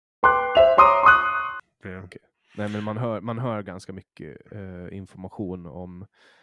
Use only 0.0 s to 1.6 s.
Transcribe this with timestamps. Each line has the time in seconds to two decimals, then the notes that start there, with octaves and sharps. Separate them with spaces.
0.23 B4 G5 C6 D6 F#6
0.55 C5 E5 F7
0.77 C#5 A#5 C6 D6 D#6
1.03 C6 C#6 D#6 F#6